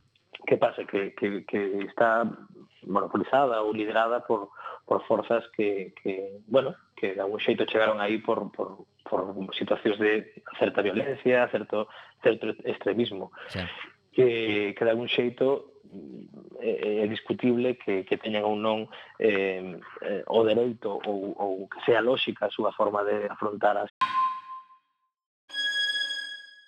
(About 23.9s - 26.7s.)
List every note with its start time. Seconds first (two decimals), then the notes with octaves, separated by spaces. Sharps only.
24.01 C6
25.51 G#6